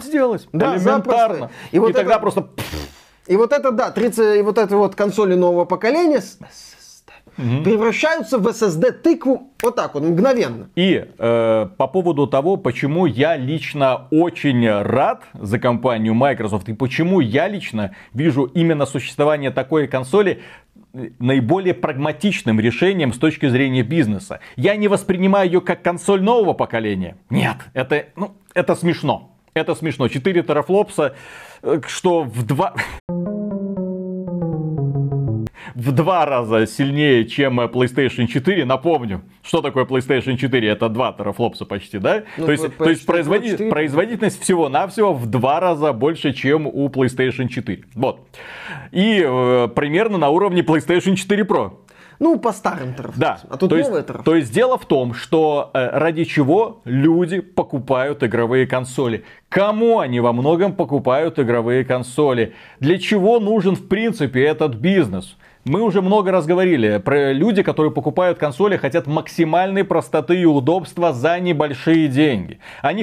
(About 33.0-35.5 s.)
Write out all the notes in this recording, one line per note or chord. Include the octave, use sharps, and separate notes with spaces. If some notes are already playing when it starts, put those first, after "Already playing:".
F3
G#3
G3
F#3
F3
E3
D#3
C#3
C#3
C#3
A2